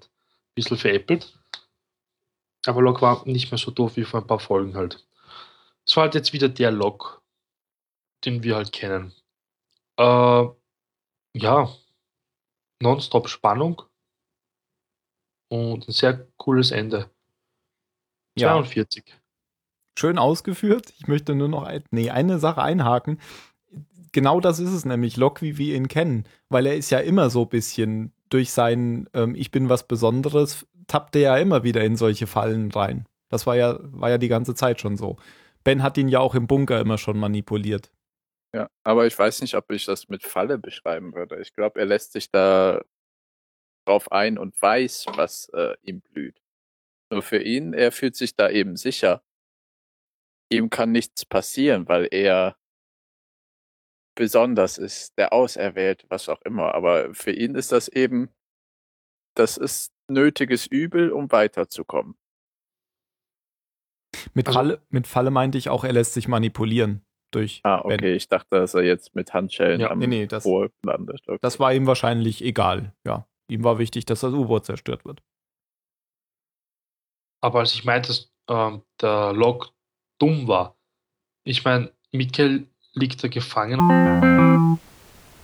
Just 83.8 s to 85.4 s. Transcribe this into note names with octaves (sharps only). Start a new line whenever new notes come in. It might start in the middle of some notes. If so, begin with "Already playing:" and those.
Already playing: F3
C4
F2
C4
E3